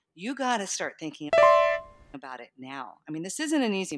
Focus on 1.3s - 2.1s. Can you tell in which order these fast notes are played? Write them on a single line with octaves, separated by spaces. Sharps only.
E5 D5 C6